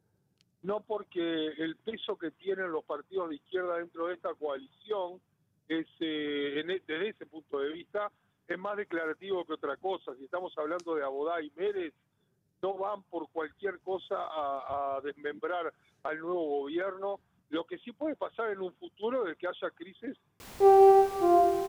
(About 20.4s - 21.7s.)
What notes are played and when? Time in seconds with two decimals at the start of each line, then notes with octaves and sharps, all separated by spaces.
20.62 G4
21.22 F4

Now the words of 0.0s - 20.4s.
No, porque el peso que tienen los partidos de izquierda dentro de esta coalición es, eh, e, desde ese punto de vista, es más declarativo que otra cosa. Si estamos hablando de Abodá y Mérez, no van por cualquier cosa a desmembrar al nuevo gobierno lo que sí puede pasar en un futuro es que haya crisis